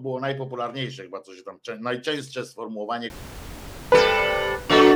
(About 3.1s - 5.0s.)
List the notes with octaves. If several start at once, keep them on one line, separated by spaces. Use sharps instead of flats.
C3 G3 A4 B4
A#2 F#3 A3 D4 F#4 A4